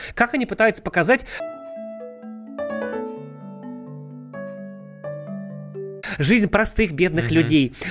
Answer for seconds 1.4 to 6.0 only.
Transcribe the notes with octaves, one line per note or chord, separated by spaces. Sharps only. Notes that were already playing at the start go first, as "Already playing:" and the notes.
Already playing: E5
C#4
A3
B4
A3
C#4
D5
A3 C#5
B4
B3 A4
D3
G3
B3
D3
B3
G3 C#5
G3
D3
D3 D5
G3
D3
G4